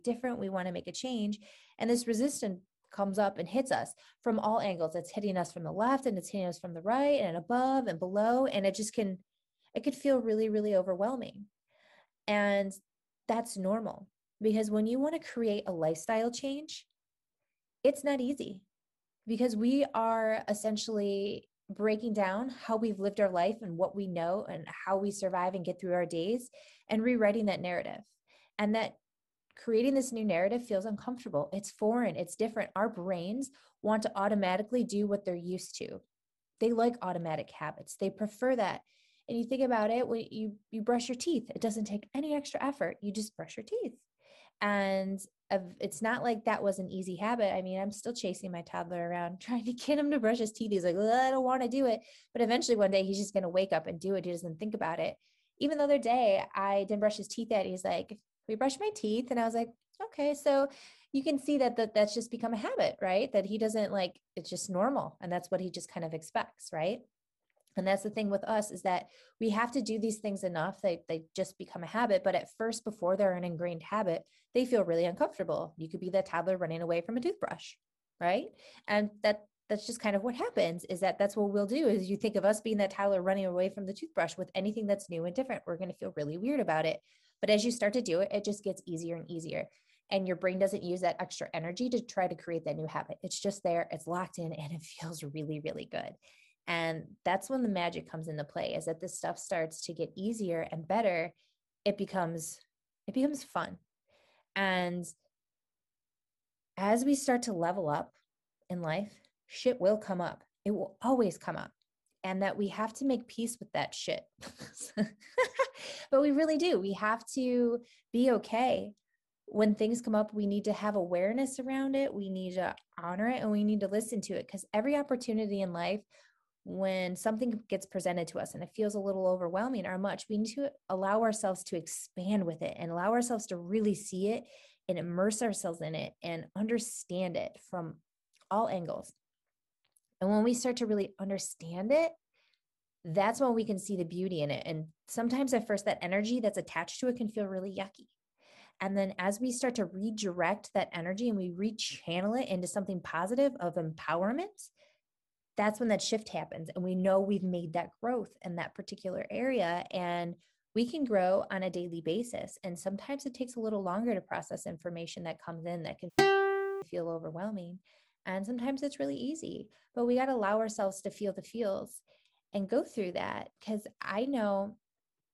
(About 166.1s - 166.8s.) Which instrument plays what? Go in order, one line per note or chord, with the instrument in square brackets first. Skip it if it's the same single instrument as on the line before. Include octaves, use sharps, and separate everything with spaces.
[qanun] G4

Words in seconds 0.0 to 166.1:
different we want to make a change and this resistance comes up and hits us from all angles it's hitting us from the left and it's hitting us from the right and above and below and it just can it could feel really really overwhelming and that's normal because when you want to create a lifestyle change it's not easy because we are essentially breaking down how we've lived our life and what we know and how we survive and get through our days and rewriting that narrative. And that creating this new narrative feels uncomfortable. It's foreign, it's different. Our brains want to automatically do what they're used to. They like automatic habits. They prefer that. And you think about it when you you brush your teeth, it doesn't take any extra effort. You just brush your teeth. And it's not like that was an easy habit. I mean, I'm still chasing my toddler around trying to get him to brush his teeth. He's like, I don't want to do it. But eventually one day he's just going to wake up and do it. He doesn't think about it. Even the other day I didn't brush his teeth yet. He's like, we brush my teeth. And I was like, okay. So you can see that, that that's just become a habit, right? That he doesn't like, it's just normal. And that's what he just kind of expects, right? And that's the thing with us is that we have to do these things enough that they just become a habit. But at first, before they're an ingrained habit, they feel really uncomfortable. You could be the toddler running away from a toothbrush, right? And that that's just kind of what happens is that that's what we'll do is you think of us being that toddler running away from the toothbrush with anything that's new and different we're going to feel really weird about it but as you start to do it it just gets easier and easier and your brain doesn't use that extra energy to try to create that new habit it's just there it's locked in and it feels really really good and that's when the magic comes into play is that this stuff starts to get easier and better. It becomes it becomes fun. And as we start to level up in life, shit will come up. It will always come up. And that we have to make peace with that shit. but we really do. We have to be okay. When things come up, we need to have awareness around it. We need to honor it and we need to listen to it because every opportunity in life when something gets presented to us and it feels a little overwhelming or much, we need to allow ourselves to expand with it and allow ourselves to really see it and immerse ourselves in it and understand it from all angles. And when we start to really understand it, that's when we can see the beauty in it. And sometimes at first, that energy that's attached to it can feel really yucky. And then as we start to redirect that energy and we rechannel it into something positive of empowerment, that's when that shift happens. And we know we've made that growth in that particular area and we can grow on a daily basis. And sometimes it takes a little longer to process information that comes in that can